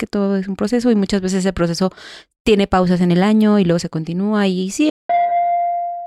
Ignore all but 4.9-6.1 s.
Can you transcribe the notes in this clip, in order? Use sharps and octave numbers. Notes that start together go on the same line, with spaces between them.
F5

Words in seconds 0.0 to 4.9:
que todo es un proceso y muchas veces ese proceso tiene pausas en el año y luego se continúa y sí,